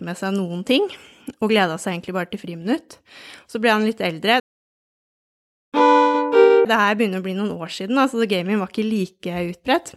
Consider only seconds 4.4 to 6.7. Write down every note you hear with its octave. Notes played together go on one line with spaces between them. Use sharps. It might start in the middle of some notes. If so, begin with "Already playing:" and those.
D4 B4
G4 A#4